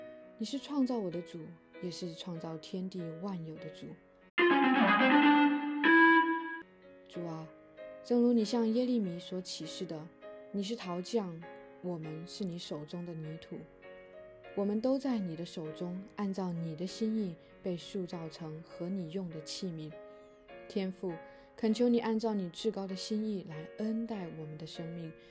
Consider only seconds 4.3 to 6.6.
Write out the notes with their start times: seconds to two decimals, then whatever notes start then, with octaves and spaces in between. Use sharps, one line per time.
4.39 F4
4.51 C#4
4.64 C4
4.76 C#4
4.82 G3
4.87 G#3
5.00 C4
5.12 D4
5.23 D4
5.85 E4